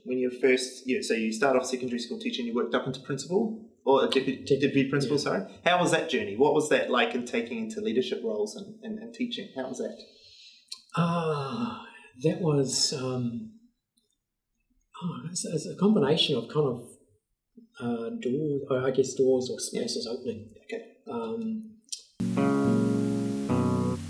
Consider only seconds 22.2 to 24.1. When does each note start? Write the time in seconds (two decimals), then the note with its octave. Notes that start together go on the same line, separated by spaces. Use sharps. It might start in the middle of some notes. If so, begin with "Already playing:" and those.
Already playing: A#2 F#3 A#3 C#4
22.37 C#2 C#3
22.65 A#2 F#3 A#3 C#4
23.49 B1 F#2 B2 D#3 A#3 C#4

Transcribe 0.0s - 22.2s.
When you first, yeah, so you start off secondary school teaching, you worked up into principal or a deputy, Deputy, principal. yeah. Sorry, how was that journey? What was that like in taking into leadership roles and, and, and teaching? How was that? Ah, that was um, oh, it's, it's a combination of kind of uh, doors, I guess doors or spaces opening, Okay, um,